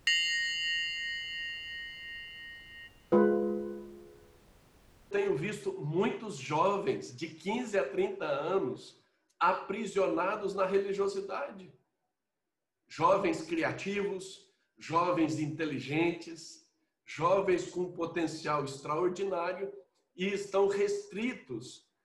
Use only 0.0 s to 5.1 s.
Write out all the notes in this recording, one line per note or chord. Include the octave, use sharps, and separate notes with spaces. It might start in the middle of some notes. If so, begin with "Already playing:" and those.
A#6 C7 F7 F#7
G#3 F4 B4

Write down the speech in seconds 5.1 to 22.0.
tenho visto muitos jovens de 15 a 30 anos aprisionados na religiosidade. Jovens criativos, jovens inteligentes, jovens com potencial extraordinário e estão restritos